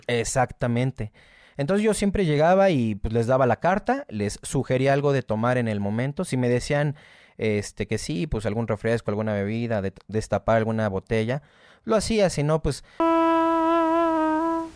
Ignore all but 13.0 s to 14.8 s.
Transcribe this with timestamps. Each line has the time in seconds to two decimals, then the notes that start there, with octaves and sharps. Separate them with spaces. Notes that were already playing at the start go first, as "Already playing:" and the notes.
Already playing: E4
14.17 D#4
14.40 E4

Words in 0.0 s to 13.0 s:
Exactamente. Entonces yo siempre llegaba y pues les daba la carta, les sugería algo de tomar en el momento. Si me decían, este, que sí, pues algún refresco, alguna bebida, destapar alguna botella, lo hacía, si no, pues,